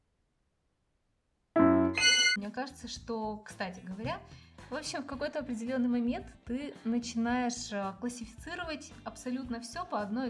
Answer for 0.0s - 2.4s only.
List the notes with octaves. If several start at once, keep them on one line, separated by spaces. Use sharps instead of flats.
F#2 E4
F#6 C7 D#7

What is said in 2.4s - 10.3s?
Мне кажется, что, кстати говоря, в общем, в какой-то определенный момент ты начинаешь э, классифицировать абсолютно все по одной и